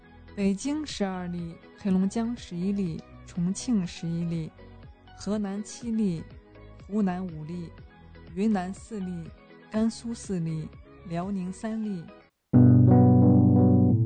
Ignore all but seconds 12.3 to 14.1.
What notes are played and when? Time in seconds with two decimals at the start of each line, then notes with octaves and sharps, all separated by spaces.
12.53 G2 B2
12.87 F#3 B3
13.22 G2
13.56 F#3 B3
13.90 A2